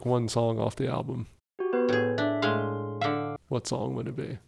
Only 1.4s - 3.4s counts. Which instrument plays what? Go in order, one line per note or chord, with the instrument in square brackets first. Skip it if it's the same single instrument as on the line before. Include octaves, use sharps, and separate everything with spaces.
[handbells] F#4 G4
B3 B4 C5
[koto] A2 G#4
[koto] D4 [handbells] E5
[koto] A2 G#3 F5 [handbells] C6
[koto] D3 E5 [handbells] F5 D6